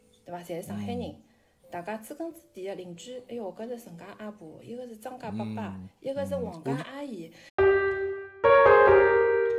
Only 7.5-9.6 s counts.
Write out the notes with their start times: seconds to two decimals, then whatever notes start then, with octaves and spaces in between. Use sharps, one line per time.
7.58 G4
8.44 A#4 C#5
8.66 G#4 C5
8.87 G4 A#4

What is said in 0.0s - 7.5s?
对伐？侪是上海人。大家知根知底的邻居，哎哟，搿是陈家阿婆，一个是张家伯伯，一个是王家阿姨，